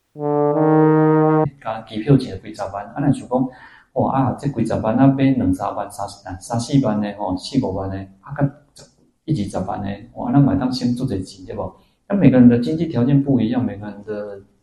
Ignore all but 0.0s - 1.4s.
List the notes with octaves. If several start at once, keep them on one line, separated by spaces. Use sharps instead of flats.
D3
D#3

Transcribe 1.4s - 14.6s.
加机票钱几十万，啊，那就讲哇啊，这几十万那边两三万、三三四万呢？哦，四五万呢？啊，个一几十万呢？哇，那买当先做这钱对不？那每个人的经济条件不一样，每个人的。